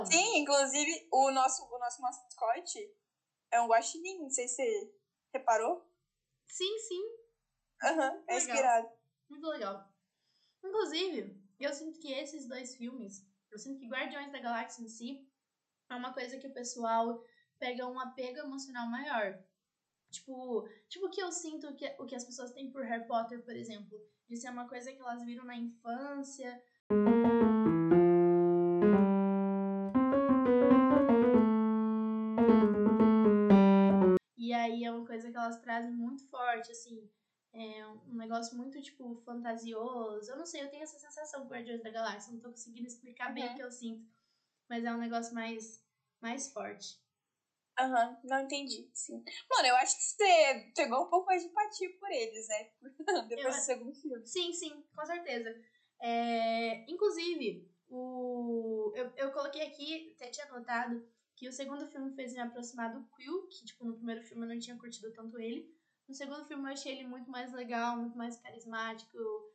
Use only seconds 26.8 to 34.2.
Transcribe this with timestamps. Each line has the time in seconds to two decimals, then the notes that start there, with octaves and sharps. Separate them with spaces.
26.90 G#3
27.06 A#3
27.24 A#3
27.41 A3
27.66 E3
27.91 F3
28.82 G#3
28.93 G3
29.95 C4
30.12 C#4
30.29 C4
30.45 B3
30.61 C#4
30.71 C4
30.90 D4
30.96 C#4
31.09 A#3
31.22 B3
31.34 A3
32.38 A#3
32.48 A3
32.61 G#3
32.74 G#3
32.86 A3
33.00 A3
33.24 G#3
33.50 G3
33.90 G3
34.01 F#3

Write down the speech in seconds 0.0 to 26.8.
Sim, inclusive o nosso, o nosso mascote é um guaxinim, não sei se você reparou. Sim, sim. Aham, uhum, é inspirado. Muito legal. Inclusive, eu sinto que esses dois filmes, eu sinto que Guardiões da Galáxia em si é uma coisa que o pessoal pega um apego emocional maior. Tipo, tipo o que eu sinto que o que as pessoas têm por Harry Potter, por exemplo, de ser uma coisa que elas viram na infância